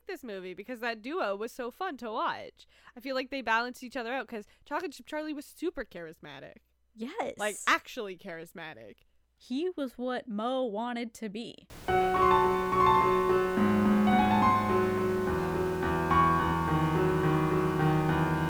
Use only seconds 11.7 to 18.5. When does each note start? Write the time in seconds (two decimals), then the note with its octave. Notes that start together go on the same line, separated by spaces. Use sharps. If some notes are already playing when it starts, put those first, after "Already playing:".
11.88 F#3 F#5
12.14 F#3 C#6
12.22 C6
12.31 A5
12.44 F#3
12.72 F#3 C#6
12.80 C6
12.86 A5
12.94 C6
13.01 F#3
13.29 F#3
13.57 G#2
13.85 G#2
14.07 F#5
14.13 G#2
14.19 G#5
14.31 A5
14.42 G#2 C6
14.70 F#3
14.98 F#3
15.27 E2
15.54 F#3
15.82 E2
16.10 E2 C#6
16.39 E2
16.68 D#3
16.95 F#3
17.23 D#3
17.51 F#3
17.79 D#3
18.09 E2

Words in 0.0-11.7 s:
this movie because that duo was so fun to watch. I feel like they balanced each other out because Chocolate Chip Charlie was super charismatic, yes. like actually charismatic. He was what Mo wanted to be.